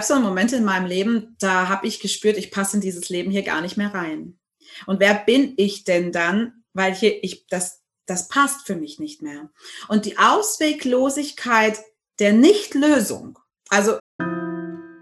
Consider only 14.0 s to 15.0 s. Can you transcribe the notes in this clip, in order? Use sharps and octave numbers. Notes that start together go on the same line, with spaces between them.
F3 E4 D#6 G6 A6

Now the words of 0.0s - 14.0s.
so Momente in meinem Leben, da habe ich gespürt, ich passe in dieses Leben hier gar nicht mehr rein. Und wer bin ich denn dann? Weil hier, ich, das, das passt für mich nicht mehr. Und die Ausweglosigkeit der Nichtlösung, also